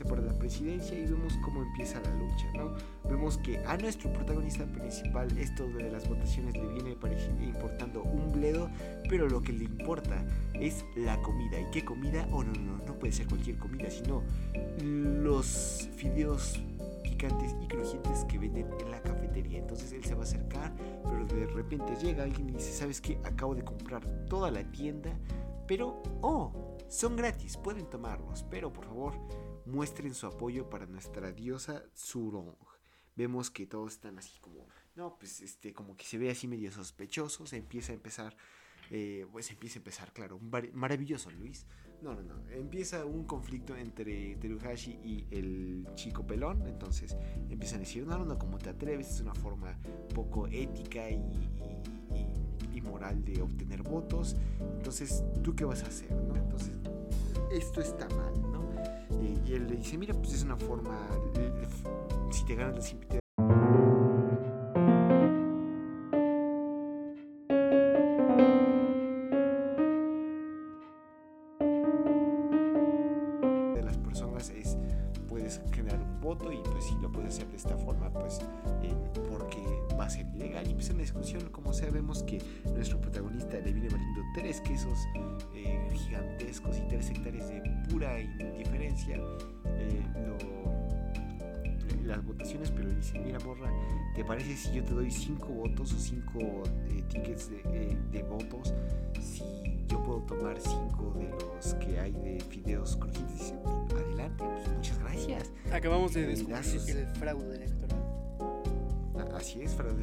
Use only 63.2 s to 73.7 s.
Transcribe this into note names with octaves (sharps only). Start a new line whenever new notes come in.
A2
A#2
B2
C3
F3
A#3
C4
D#4
D4
C#4
C#4
D4
C4
B3
C4
C#4
D#4
D4
D#4
D4
D#4
D4
C4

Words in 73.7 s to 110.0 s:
de las personas, es puedes generar un voto y pues si lo puedes hacer de esta forma, pues eh, porque va a ser ilegal. Y empieza una discusión, como sabemos que nuestro protagonista le viene valiendo tres quesos eh, gigantescos y tres hectáreas de pura indiferencia. Eh, las votaciones, pero dice, mira morra, ¿te parece si yo te doy cinco votos o cinco tickets de, de votos? Si yo puedo tomar cinco de los que hay de fideos crujientes, dice, adelante, pues muchas gracias. Acabamos de descubrir el fraude electoral. Así es, fraude